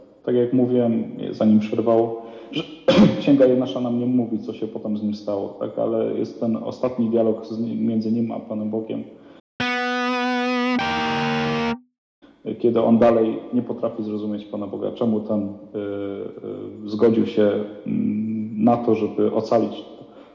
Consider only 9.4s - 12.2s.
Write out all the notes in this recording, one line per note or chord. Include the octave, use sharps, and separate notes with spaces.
B3
A#3 G5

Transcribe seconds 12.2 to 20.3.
kiedy on dalej nie potrafi zrozumieć Pana Boga, czemu ten y, y, zgodził się y, na to, żeby ocalić